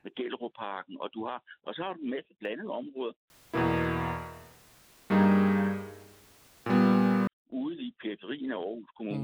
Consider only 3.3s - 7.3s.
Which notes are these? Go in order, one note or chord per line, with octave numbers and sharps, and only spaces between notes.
E2 B2 A#3 E4
G2 G3 A#3 D#4 G#4
A#2 G3 B3